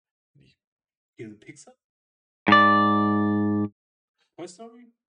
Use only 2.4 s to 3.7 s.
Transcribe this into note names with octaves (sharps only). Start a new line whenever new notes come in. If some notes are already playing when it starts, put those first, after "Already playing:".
G#2 D5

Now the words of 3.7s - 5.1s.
Toy Story?